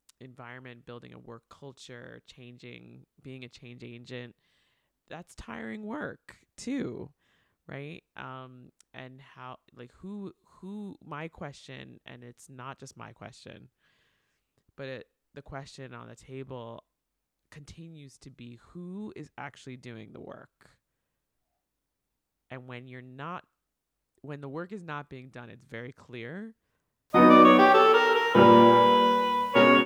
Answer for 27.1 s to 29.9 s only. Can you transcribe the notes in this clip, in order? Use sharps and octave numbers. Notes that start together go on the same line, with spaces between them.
F#3 B3 D#4 D#5
D5
C#5
G4
A4
A#4
A#4
A#2 G3 A#3 B4
B2 G#3 C#4 A#4 C#5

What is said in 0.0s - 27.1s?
environment, building a work culture, changing, being a change agent that's tiring work too right? Um and how like who who my question and it's not just my question but it, the question on the table continues to be who is actually doing the work. And when you're not when the work is not being done it's very clear.